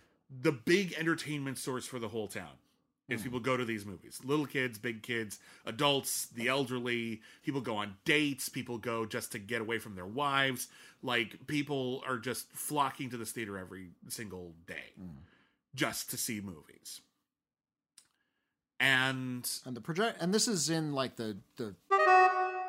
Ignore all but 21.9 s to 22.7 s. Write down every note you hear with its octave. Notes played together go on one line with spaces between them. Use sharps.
G4
D#5
F#4